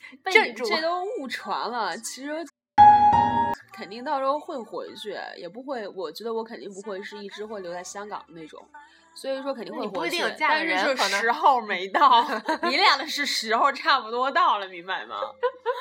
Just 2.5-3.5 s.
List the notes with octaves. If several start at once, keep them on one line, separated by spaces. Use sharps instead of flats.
G#5
A#5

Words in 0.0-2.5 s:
被镇住这都误传了。其实